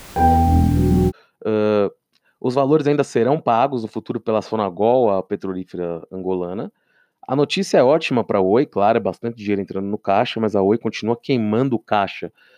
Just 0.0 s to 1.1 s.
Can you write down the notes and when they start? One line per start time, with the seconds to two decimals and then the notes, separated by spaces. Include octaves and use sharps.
0.16 E2 G5
0.31 E2
0.46 E1
0.61 E1
0.76 F#3
0.90 F#3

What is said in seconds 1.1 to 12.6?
Uh, os valores ainda serão pagos no futuro pela Sonagol, a petrolífera angolana. A notícia é ótima para a Oi, claro, é bastante dinheiro entrando no caixa, mas a Oi continua queimando o caixa